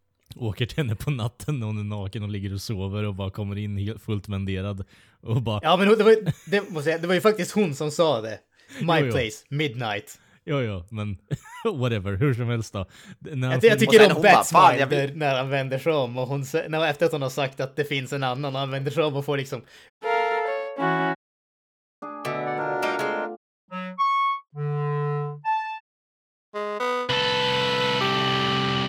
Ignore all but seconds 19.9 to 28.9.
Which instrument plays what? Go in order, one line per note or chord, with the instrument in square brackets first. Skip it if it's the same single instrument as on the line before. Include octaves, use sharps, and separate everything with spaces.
[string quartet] A4 A#4 F5
C#5
E3 C#4 E4 F#4
[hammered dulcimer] D4 G#4
[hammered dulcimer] B2 [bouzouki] D3 [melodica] E5
[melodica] D5 F#5
[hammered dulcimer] B2 F4 [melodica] D4 A#4
[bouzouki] G3 A#3 D#4 [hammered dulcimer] A3
[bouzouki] G#3 C4
[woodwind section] F#3
C#6
D3
A5
[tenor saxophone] G#3
B3
[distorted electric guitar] C2 A4 [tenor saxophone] B4
[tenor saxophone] G4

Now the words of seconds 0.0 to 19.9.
åker till henne på natten när hon är naken och ligger och sover och bara kommer in helt fullt venderad och bara Ja, men det var, ju- det, måste jag, det var ju faktiskt hon som sa det. My Jo, jo. place, midnight. Ja ja men whatever, hur som helst då. När Jag, jag tycker om hon bara, Bats "Fan, jag smile vill-" när han vänder sig om och hon, när, efter att hon har sagt att det finns en annan och han vänder sig om och får liksom